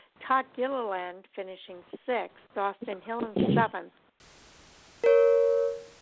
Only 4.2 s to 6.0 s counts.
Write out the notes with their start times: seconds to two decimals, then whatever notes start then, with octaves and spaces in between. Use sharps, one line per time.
5.04 A#4 C#5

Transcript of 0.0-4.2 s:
Todd Gilliland finishing sixth, Austin Hill in seventh.